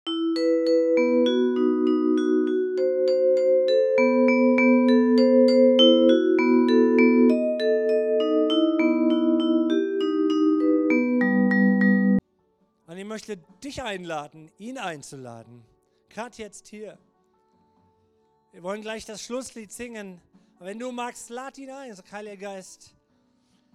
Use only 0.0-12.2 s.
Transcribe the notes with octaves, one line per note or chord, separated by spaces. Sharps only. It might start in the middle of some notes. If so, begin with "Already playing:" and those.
E4
B4
B4
B3
F#4
D#4
D#4
F#4
F#4
C5
C5
C5
A4
B3
B3
B3
A4
C5
C5
E4
F#4
B3
A4
B3
D#5
A4
D#5
D#4
E4
B3
E4
E4
G4
D#4
D#4
B4
B3
G3
G3
G3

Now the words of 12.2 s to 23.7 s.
Und ich möchte dich einladen, ihn einzuladen. Gerade jetzt hier. Wir wollen gleich das Schlusslied singen. Wenn du magst, lad ihn ein. Sag, Heiliger Geist,